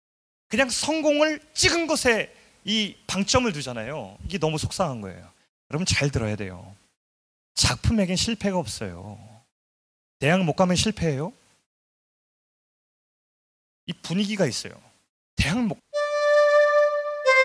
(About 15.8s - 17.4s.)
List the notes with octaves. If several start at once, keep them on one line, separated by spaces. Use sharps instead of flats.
D5
C5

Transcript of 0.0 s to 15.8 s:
그냥 성공을 찍은 것에 이 방점을 두잖아요. 이게 너무 속상한 거예요. 여러분 잘 들어야 돼요. 작품에겐 실패가 없어요. 대학 못 가면 실패해요? 이 분위기가 있어요. 대학 못